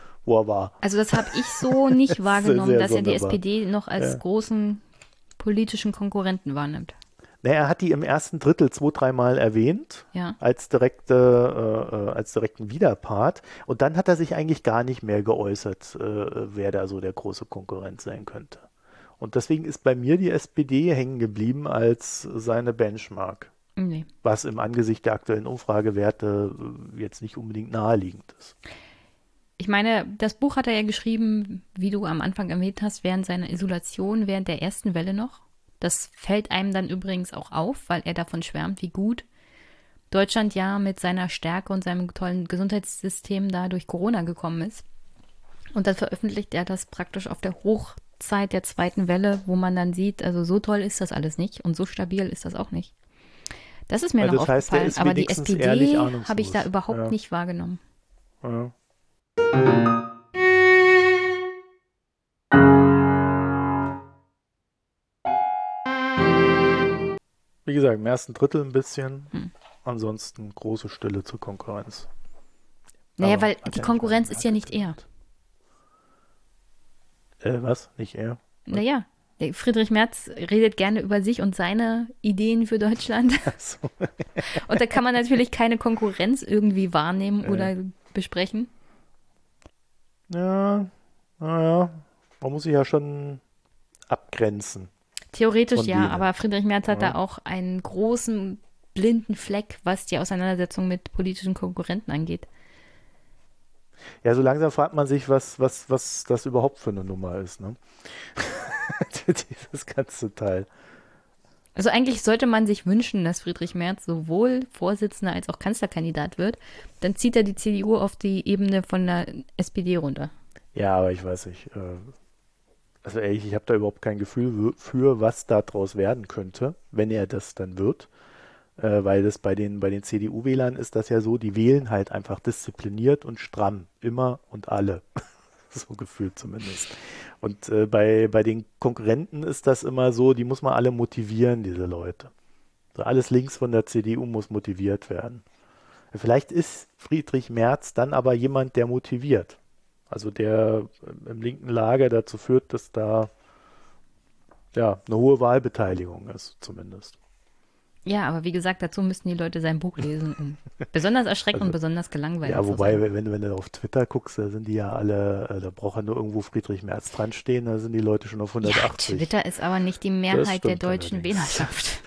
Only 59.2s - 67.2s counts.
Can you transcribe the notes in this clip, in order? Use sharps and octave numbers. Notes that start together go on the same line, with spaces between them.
A#4
C3
A#2
D#6
F#4
F#2 C#3 G#4 F#6 A#6
F5 F#5 G#5
C4
F1 E3 G4